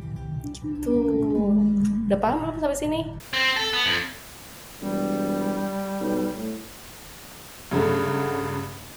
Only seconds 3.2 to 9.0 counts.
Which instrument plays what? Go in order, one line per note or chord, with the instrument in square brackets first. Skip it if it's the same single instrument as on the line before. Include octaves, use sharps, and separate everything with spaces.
[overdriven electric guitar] C4
A4
B3
F2
[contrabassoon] E1 [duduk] G3
[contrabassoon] B1
A2
[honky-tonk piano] G2 C#3 F#3 A3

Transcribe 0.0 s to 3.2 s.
Gitu. Udah paham belum sampai sini?